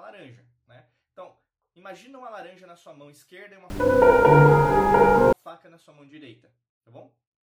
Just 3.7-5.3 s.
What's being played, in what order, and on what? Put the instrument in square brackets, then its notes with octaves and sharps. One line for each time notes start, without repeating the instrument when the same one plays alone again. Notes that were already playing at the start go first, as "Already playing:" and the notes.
Already playing: [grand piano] G2
C4 B4
A#4
D3 A#4
G#4
G3 G#4
A#4
B2 C5